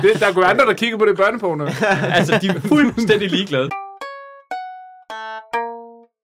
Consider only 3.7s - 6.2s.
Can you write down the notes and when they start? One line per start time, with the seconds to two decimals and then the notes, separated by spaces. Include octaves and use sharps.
3.71 G4
4.01 C#5
4.51 F#5
5.10 A3
5.53 A#3